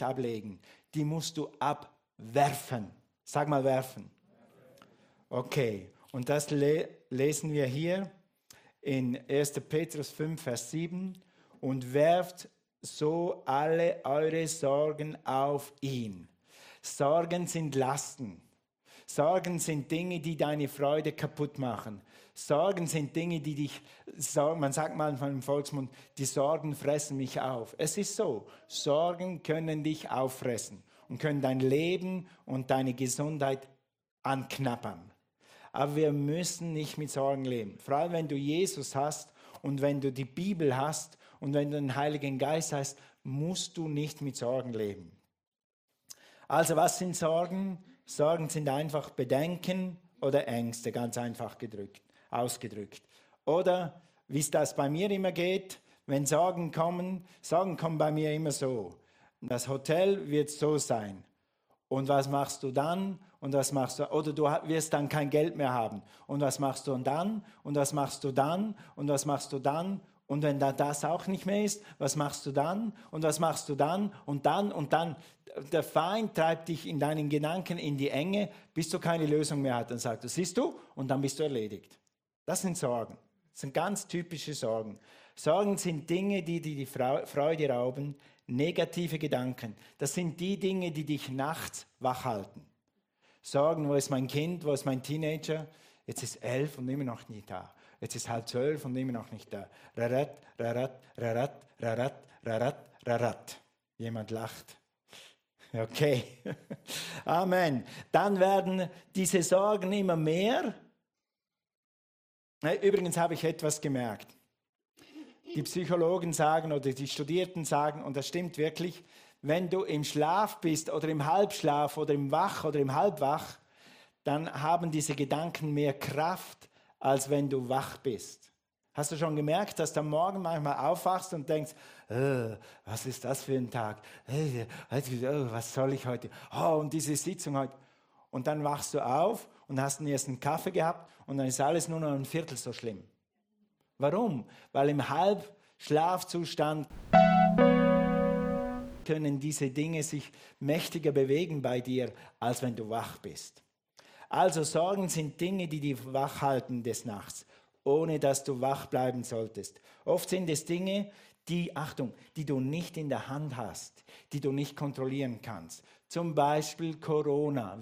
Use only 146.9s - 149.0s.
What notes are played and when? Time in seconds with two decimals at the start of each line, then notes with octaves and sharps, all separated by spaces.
147.13 F3 G#3 E5 F#5
147.58 B3 C#5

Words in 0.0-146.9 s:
ablegen. Die musst du abwerfen. Sag mal werfen. Okay, und das le lesen wir hier in 1. Petrus 5, Vers 7. Und werft so alle eure Sorgen auf ihn. Sorgen sind Lasten. Sorgen sind Dinge, die deine Freude kaputt machen. Sorgen sind Dinge, die dich, man sagt manchmal im Volksmund, die Sorgen fressen mich auf. Es ist so, Sorgen können dich auffressen und können dein Leben und deine Gesundheit anknabbern. Aber wir müssen nicht mit Sorgen leben. Vor allem, wenn du Jesus hast und wenn du die Bibel hast und wenn du den Heiligen Geist hast, musst du nicht mit Sorgen leben. Also was sind Sorgen? Sorgen sind einfach Bedenken oder Ängste, ganz einfach gedrückt, ausgedrückt. Oder wie es das bei mir immer geht, wenn Sorgen kommen, Sorgen kommen bei mir immer so. Das Hotel wird so sein. Und was machst du dann? Und was machst du? Oder du wirst dann kein Geld mehr haben. Und was machst du dann? Und was machst du dann? Und was machst du dann? Und wenn da das auch nicht mehr ist, was machst du dann? Und was machst du dann? Und dann und dann. Der Feind treibt dich in deinen Gedanken in die Enge, bis du keine Lösung mehr hast. Dann sagt du, siehst du? Und dann bist du erledigt. Das sind Sorgen. Das sind ganz typische Sorgen. Sorgen sind Dinge, die dir die Freude rauben, negative Gedanken. Das sind die Dinge, die dich nachts wach halten. Sorgen, wo ist mein Kind, wo ist mein Teenager? Jetzt ist elf und immer noch nicht da. Jetzt ist halb zwölf und immer noch nicht da. Rarat, rarat, rarat, rarat, rarat, rarat. Jemand lacht. Okay. Amen. Dann werden diese Sorgen immer mehr. Übrigens habe ich etwas gemerkt die Psychologen sagen oder die Studierten sagen, und das stimmt wirklich, wenn du im Schlaf bist oder im Halbschlaf oder im Wach oder im Halbwach, dann haben diese Gedanken mehr Kraft, als wenn du wach bist. Hast du schon gemerkt, dass du am Morgen manchmal aufwachst und denkst, äh, was ist das für ein Tag? Äh, was soll ich heute? Oh, und diese Sitzung heute. Und dann wachst du auf und hast den ersten Kaffee gehabt und dann ist alles nur noch ein Viertel so schlimm. Warum? Weil im Halbschlafzustand